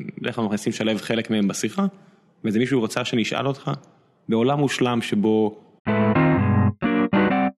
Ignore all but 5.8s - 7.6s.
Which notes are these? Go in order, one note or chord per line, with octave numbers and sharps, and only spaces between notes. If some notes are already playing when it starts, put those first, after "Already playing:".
A2 G#3 E4 A4 B4
D#3 C4 D#4 F4
G2 B2 G#3
F#3 A#3 D4 A#4
G3 D4 D#4 F4 F#4 B4
G3 C4 D5 F#5